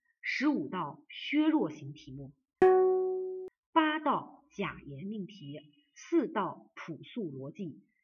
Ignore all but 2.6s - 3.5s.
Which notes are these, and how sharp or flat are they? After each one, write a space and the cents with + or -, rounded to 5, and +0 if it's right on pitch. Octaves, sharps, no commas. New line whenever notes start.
F#4 +10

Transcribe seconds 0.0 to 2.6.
十五道削弱型题目，